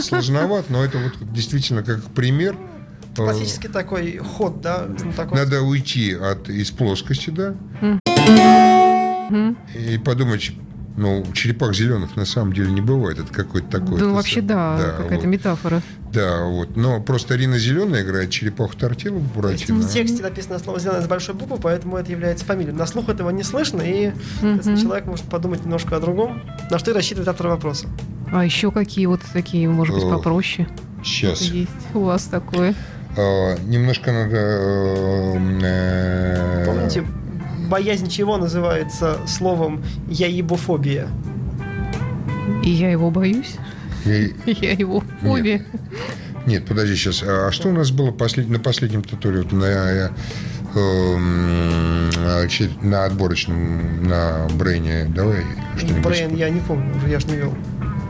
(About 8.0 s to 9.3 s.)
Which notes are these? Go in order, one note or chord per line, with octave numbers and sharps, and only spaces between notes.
F4
D3
A3
F#4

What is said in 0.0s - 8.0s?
сложноват, но это вот действительно как пример. э, Классический такой ход, да? знатоков. Надо уйти от, из плоскости, да,